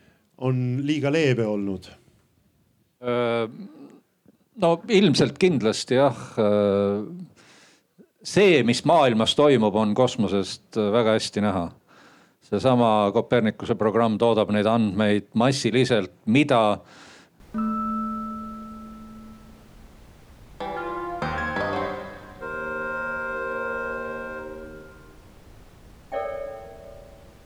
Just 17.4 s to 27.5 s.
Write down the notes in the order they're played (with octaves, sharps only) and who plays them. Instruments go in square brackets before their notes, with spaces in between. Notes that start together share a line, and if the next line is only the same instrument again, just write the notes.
[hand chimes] A3 E6
[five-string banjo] E3 [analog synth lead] G3
[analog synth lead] F4
[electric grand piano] D#2 [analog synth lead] C4 [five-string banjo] C5
[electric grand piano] G#6
[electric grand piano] G2 [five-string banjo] B4 D#5
[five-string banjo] F#3 C4 [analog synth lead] C5
[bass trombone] D#2 [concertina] A#4 C5
[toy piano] A4 A#4 C#5 D5 E5 G5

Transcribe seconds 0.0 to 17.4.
on liiga leebe olnud? no ilmselt kindlasti jah. see, mis maailmas toimub, on kosmosest väga hästi näha. seesama Kopernikuse programm toodab neid andmeid massiliselt, mida